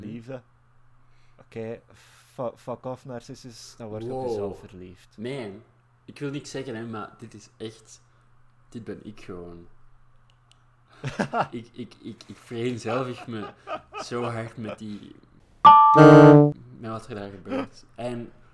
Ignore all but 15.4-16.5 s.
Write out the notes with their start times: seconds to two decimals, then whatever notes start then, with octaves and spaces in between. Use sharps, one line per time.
15.65 A5 D6
15.96 D3 D#3